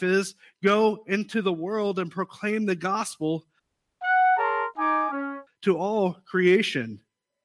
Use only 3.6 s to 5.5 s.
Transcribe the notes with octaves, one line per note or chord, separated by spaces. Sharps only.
F#5
G#4 A#4 C#5 A5 A#5 C6
D#4 G#5 D6
C#4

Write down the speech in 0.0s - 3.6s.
is go into the world and proclaim the gospel